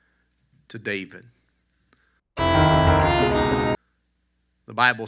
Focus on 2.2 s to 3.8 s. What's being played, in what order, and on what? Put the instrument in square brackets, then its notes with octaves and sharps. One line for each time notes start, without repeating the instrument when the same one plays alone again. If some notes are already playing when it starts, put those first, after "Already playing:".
[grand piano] F1 [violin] E4
[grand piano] D#2 D#3
F1
D#2 D#3
[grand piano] C#2 [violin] F4
[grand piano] B2 G#3
[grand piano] C#2 [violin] D#4
[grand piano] B2 G#3